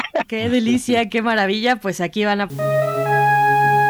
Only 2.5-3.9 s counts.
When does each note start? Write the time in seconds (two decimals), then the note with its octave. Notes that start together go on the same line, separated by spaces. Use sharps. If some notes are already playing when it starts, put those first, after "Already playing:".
Already playing: C#3
2.59 G#3 D#5
2.77 G#4
2.82 E5
2.94 C#3
3.06 G#5
3.11 G#4
3.29 G#4
3.47 C#3
3.64 G#3